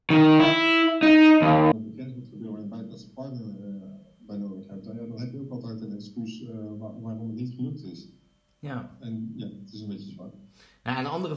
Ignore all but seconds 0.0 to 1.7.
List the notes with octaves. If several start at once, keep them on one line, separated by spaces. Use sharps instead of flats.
D#3
E4
D#4
D#2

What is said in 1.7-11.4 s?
ook bekend moeten gebeuren en een buitenlandse partner uh, bij nodig hebt, dan, ja, dan heb je ook altijd een excuus waar, waarom het niet gelukt is. Ja. En ja, het is een beetje zwak. Nou, en andere